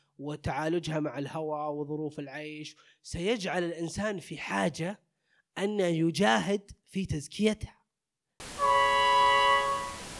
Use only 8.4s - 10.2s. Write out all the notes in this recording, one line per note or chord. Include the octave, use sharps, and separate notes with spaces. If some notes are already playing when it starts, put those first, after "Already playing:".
G#4 C#5 B5